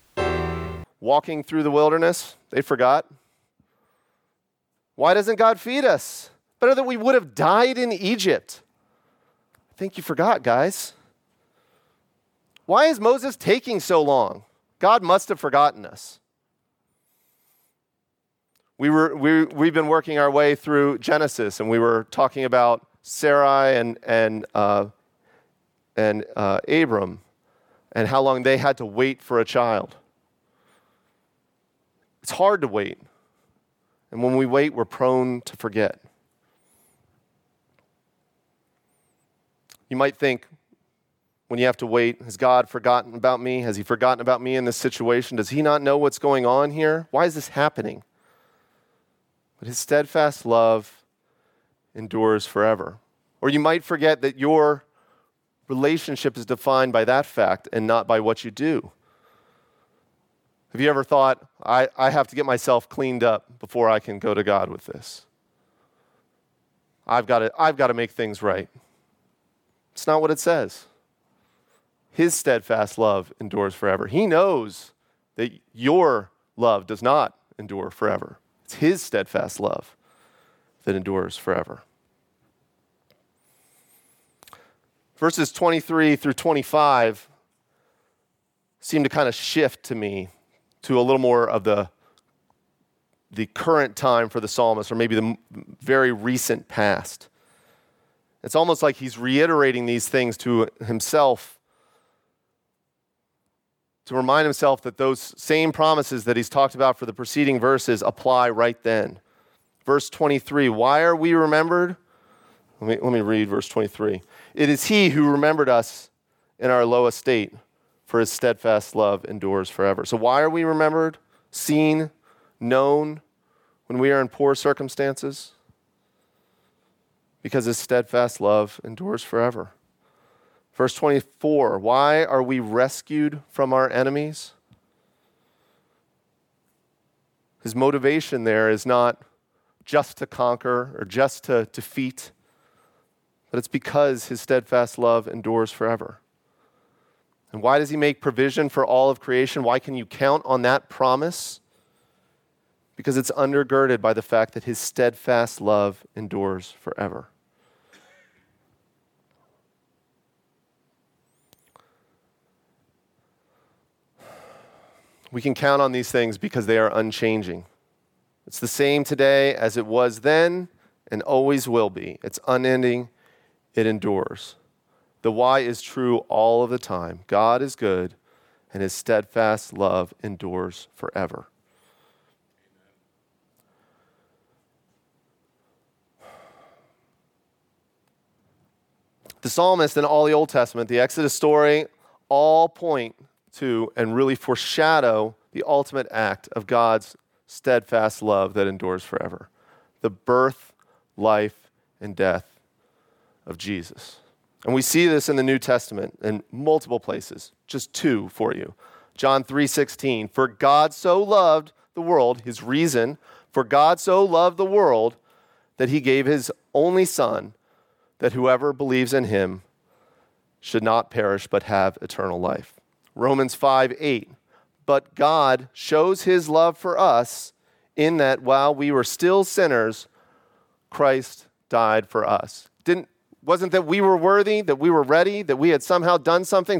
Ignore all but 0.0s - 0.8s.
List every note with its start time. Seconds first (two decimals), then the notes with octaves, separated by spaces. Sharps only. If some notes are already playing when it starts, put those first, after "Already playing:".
0.17 E2 F#4 G4 A4 C5 D5